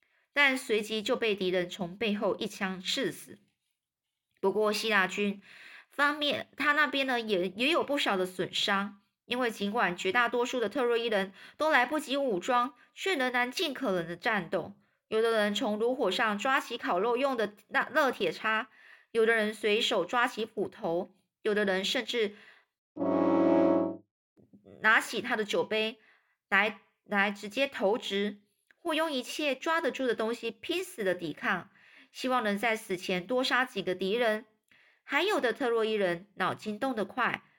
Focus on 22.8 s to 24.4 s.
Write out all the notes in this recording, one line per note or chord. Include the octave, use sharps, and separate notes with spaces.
G#2 F#3 C#4 D4 E4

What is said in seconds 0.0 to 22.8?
但随即就被敌人从背后一枪刺死。不过希腊军方面，他那边呢也也有不少的损伤。因为尽管绝大多数的特洛伊人都来不及武装，却仍然尽可能的战斗。有的人从炉火上抓起烤肉用的那热铁叉，有的人随手抓起斧头，有的人甚至